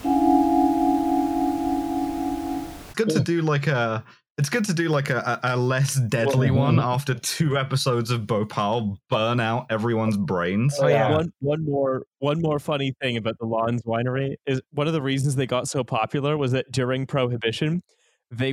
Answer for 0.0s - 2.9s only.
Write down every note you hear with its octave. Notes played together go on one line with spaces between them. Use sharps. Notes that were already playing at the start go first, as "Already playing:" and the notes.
C#4 D4 E4 F5 F#5 G#5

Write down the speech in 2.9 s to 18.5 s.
good to do like a it's good to do like a, a, a less deadly Well, one after two episodes of Bhopal burn out everyone's brains. Oh, yeah. One one more one more funny thing about the Lonz Winery is one of the reasons they got so popular was that during Prohibition, they